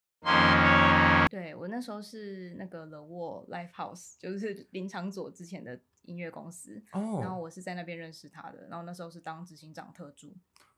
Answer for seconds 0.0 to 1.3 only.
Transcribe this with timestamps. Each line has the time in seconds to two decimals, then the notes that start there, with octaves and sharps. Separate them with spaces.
0.24 F2 D#3 A#3 C#4 C6
0.64 C#5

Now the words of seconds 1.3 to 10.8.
对我那时候是那个 The Wall Live House， 就是林长佐之前的音乐公司，然后哦，我是在那边认识他的，然后那时候是当执行长特助。